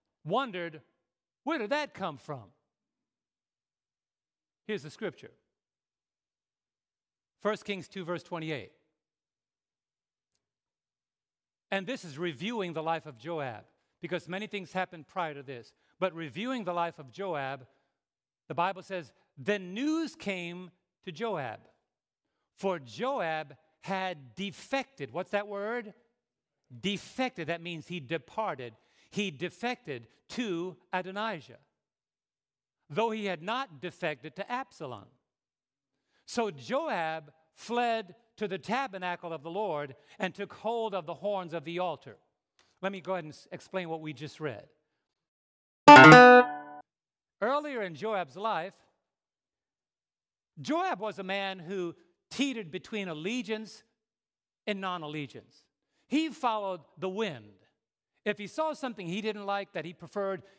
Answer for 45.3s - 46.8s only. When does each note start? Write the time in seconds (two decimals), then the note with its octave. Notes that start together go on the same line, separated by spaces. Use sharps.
45.88 D4
45.96 C3
46.04 D#3
46.12 B3